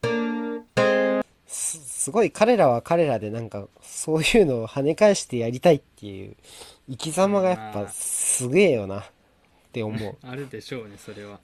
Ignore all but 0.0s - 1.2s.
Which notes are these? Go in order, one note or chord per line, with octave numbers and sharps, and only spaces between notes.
A#3 D4
G#3 C4